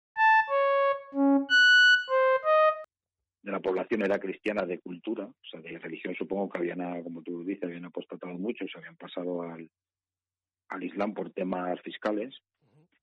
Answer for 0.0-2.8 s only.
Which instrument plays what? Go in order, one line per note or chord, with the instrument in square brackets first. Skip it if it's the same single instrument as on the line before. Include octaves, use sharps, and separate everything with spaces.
[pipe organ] A5
C#5
C#4
F#6
C5
D#5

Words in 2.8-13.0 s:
de la población era cristiana de cultura, o sea, de religión. Supongo que habían, como tú dices, habían apostatado mucho, se habían pasado al, al Islam por temas fiscales,